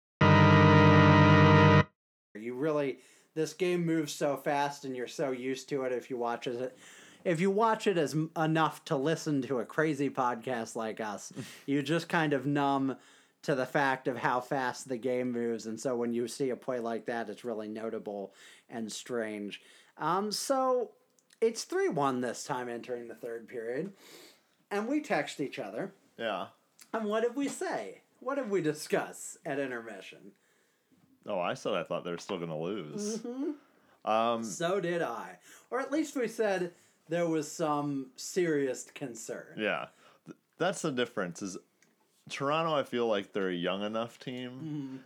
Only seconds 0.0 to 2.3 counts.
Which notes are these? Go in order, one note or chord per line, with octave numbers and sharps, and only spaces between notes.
G2 D3 D#3 A#4 D#5 B5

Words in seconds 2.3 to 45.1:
You really this game moves so fast and you're so used to it if you watch it if you watch it as enough to listen to a crazy podcast like us, you just kind of numb to the fact of how fast the game moves, and so when you see a play like that, it's really notable and strange. Um, so it's three one this time entering the third period, and we text each other. Yeah. And what did we say? What did we discuss at intermission? Oh, I said I thought they were still going to lose. so did I. Or at least we said there was some serious concern. Yeah. Th- That's the difference is Toronto I feel like they're a young enough team Mm-hmm.